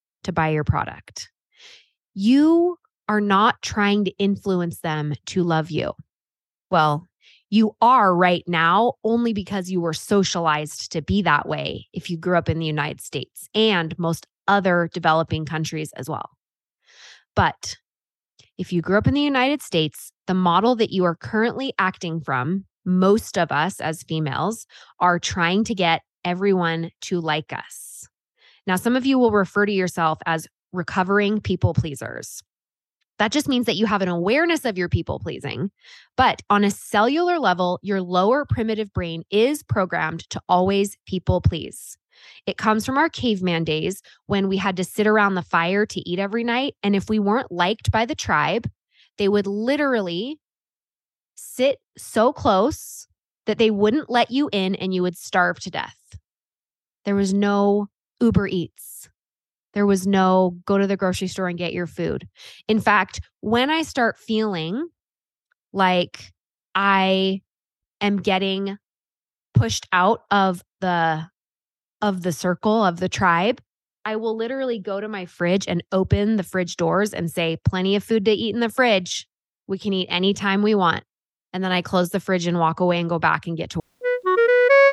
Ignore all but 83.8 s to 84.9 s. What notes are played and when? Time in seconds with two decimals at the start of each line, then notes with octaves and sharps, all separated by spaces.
84.04 B4
84.26 F#4
84.37 A#4
84.48 B4
84.69 C#5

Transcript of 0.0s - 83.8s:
to buy your product. You are not trying to influence them to love you. Well, you are right now only because you were socialized to be that way if you grew up in the United States and most other developing countries as well. But if you grew up in the United States, the model that you are currently acting from, most of us as females are trying to get everyone to like us. Now, some of you will refer to yourself as recovering people pleasers. That just means that you have an awareness of your people pleasing. But on a cellular level, your lower primitive brain is programmed to always people please. It comes from our caveman days when we had to sit around the fire to eat every night. And if we weren't liked by the tribe, they would literally sit so close that they wouldn't let you in and you would starve to death. There was no Uber Eats. There was no go to the grocery store and get your food. In fact, when I start feeling like I am getting pushed out of the of the circle of the tribe, I will literally go to my fridge and open the fridge doors and say, plenty of food to eat in the fridge. We can eat anytime we want. And then I close the fridge and walk away and go back and get to